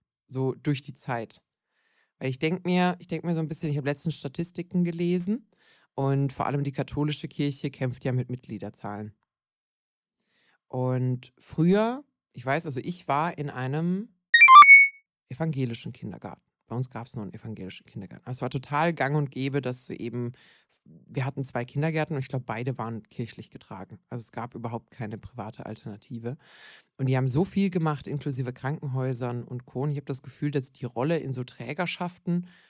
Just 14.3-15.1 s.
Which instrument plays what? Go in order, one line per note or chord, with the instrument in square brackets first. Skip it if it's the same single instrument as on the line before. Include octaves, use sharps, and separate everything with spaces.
[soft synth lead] A#6
D7
C6
D6
C#7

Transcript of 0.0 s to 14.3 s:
so durch die Zeit. Weil ich denke mir, ich denke mir so ein bisschen, ich habe letztens Statistiken gelesen und vor allem die katholische Kirche kämpft ja mit Mitgliederzahlen. Und früher, ich weiß, also ich war in einem